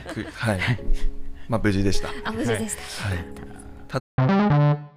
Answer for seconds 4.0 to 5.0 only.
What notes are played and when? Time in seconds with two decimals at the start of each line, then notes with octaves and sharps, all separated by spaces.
4.18 C3
4.29 G3
4.39 G#3
4.50 D3